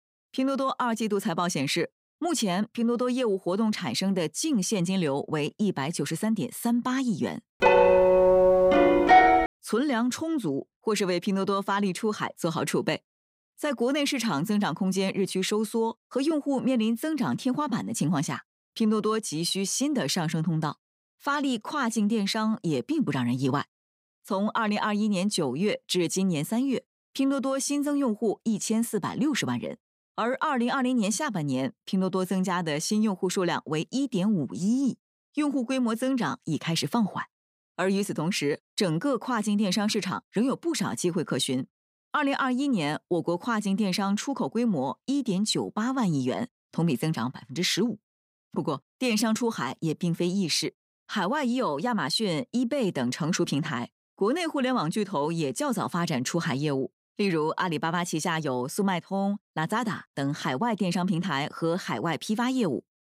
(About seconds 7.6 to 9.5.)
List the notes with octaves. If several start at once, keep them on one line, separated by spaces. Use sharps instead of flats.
F#3 B4 A5
D4 F4 B4
E4 A#4 F#5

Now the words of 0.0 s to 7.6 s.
拼多多二季度财报显示，目前拼多多业务活动产生的净现金流为一百九十三点三八亿元，